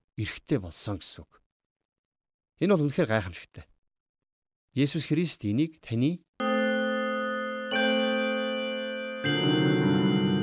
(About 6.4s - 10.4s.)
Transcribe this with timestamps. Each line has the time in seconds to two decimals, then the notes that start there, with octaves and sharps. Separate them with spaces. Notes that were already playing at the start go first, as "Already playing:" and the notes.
Already playing: A3 C4 D#6 F#6 A6 C7 G7
7.71 A3 C4 G6 D7 F#7
9.24 A#2 D3 G6 C7 F#7
9.35 F#3
9.43 C3 D#3
9.63 D3 F#3
9.81 G2
9.99 G2